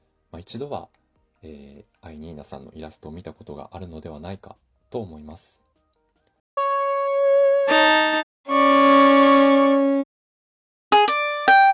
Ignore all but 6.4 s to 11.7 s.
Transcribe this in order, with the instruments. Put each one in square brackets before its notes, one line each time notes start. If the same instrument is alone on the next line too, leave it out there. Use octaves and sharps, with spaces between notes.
[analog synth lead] C#5
[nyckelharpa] D#4 A5
[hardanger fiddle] C#4 [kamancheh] D5 C#6
[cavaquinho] G#4
D5
G5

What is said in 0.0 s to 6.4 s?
まあ、一度はえー、アイニーナさんのイラストを見たことがあるのではないかと思います。